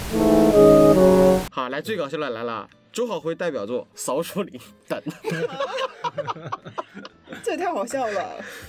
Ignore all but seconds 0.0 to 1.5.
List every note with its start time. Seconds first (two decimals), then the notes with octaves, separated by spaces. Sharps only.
0.09 G#2 E3 A3 D#4
0.51 D#3 G#3 C#4 G#4 D#5
0.93 D#2 C#3 F#3